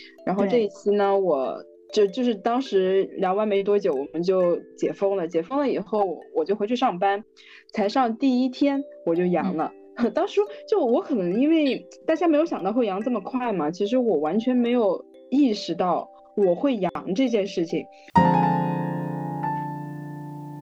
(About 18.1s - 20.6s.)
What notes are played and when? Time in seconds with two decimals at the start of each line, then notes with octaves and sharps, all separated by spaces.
18.15 D3 F3 G#3 C4 A#5
18.25 A5
18.34 G#5
18.43 A5
19.43 A5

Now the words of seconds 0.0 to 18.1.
然后这一期呢我。就就是当时聊完没多久，我们就解封了。解封了以后，我就回去上班，才上第一天我就阳了。当时就我可能因为大家没有想到会阳这么快嘛，其实我完全没有意识到我会阳这件事情，